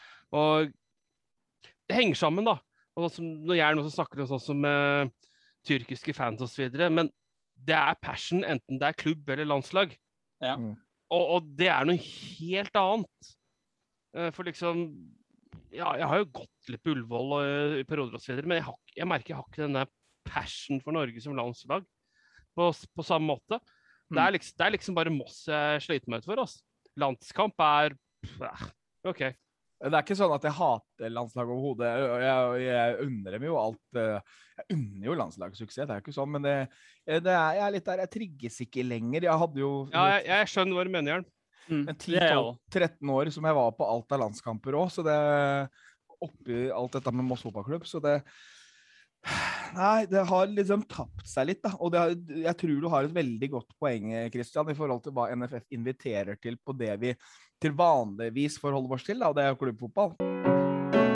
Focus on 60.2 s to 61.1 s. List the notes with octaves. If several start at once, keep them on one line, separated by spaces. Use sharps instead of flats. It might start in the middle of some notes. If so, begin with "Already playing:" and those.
Already playing: F#3 C#4 B4
C#3 F#3 C#4
B2 A3 C#4 C#5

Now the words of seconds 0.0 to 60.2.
Og det henger sammen, da. Og som, når jeg er noen som snakker om sånn som uh, tyrkiske fans osv. Men det er passion, enten det er klubb eller landslag. Ja. Mm. Og, og det er noe helt annet. Eh, for liksom Ja, jeg har jo gått litt på Ullevål og, eh, i perioder osv., men jeg, har, jeg merker jeg har ikke den der passion for Norge som landslag på, på samme måte. Det, er liksom, det er liksom bare Moss jeg sliter meg ut for. Altså. Landskamp er eh, OK. Det er ikke sånn at jeg hater landslaget overhodet. Jeg, jeg, unner dem jo alt. Jeg unner jo landslaget suksess, det er ikke sånn. Men det, det er, jeg er litt der, jeg trigges ikke lenger. Jeg hadde jo Ja, jeg, jeg skjønner hva du mener, Jørn. Mm. en Det jeg også. 10-13 år som jeg var på alt av landskamper òg, så det oppi alt dette med Moss fotballklubb, så det Nei, det har liksom tapt seg litt, da. Og det har, jeg tror du har et veldig godt poeng, Christian, i forhold til hva NFF inviterer til på det vi til vanligvis forholder oss til, da, og det er jo klubbfotball.